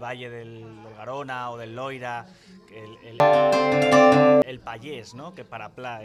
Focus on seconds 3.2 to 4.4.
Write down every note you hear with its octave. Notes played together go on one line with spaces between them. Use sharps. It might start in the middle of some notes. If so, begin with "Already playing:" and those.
Already playing: D3 D4 F4 G4 A4
C4
C4 C5
D3
F5
C4 D5
D3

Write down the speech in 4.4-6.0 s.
el Que para Pla,